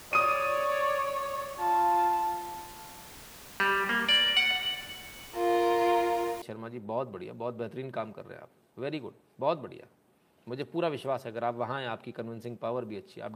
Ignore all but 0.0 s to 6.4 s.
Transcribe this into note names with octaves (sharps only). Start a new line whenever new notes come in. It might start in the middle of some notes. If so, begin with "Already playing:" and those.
C#5 D5 D#6 D#7
F4 A5
G3
A#3
D5
F#5
F4 A#4